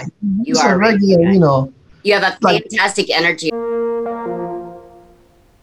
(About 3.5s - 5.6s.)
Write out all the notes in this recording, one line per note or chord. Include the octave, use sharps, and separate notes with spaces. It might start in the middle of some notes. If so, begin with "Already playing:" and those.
Already playing: A#3
A#3
F3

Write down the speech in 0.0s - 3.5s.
are. You are a regular. You know. You have a Like- fantastic energy